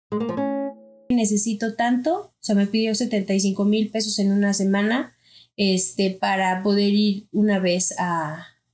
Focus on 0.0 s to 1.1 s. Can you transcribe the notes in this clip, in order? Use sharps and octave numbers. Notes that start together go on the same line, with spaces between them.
G#3
A#3
F3
C#4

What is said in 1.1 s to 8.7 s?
Necesito tanto. O sea, me pidió 75 mil pesos en una semana, este, para poder ir una vez a,